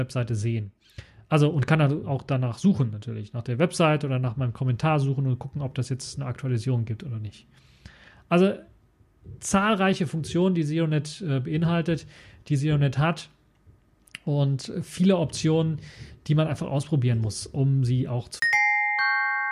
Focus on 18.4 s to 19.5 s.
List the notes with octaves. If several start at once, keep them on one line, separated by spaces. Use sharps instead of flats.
A#6
G#5 C7
C#6 F6 G6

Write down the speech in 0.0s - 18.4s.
Webseite sehen. Also und kann auch danach suchen natürlich, nach der Webseite oder nach meinem Kommentar suchen und gucken, ob das jetzt eine Aktualisierung gibt oder nicht. Also zahlreiche Funktionen, die ZeroNet äh, beinhaltet, die ZeroNet hat und viele Optionen, die man einfach ausprobieren muss, um sie auch zu